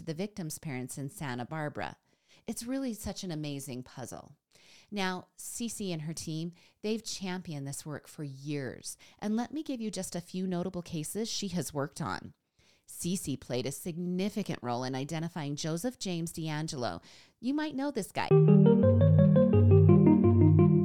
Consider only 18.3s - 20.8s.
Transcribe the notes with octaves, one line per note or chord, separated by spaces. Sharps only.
D#3 G4
G3 G#4
A#3 A#4
G2 C5
D#3 C#5
G3 C#5
A#3 C5
G2 G#4
D#3 G4
G3 F4
A#3 D#4
G2 F4
D#3 D#4
G3 F4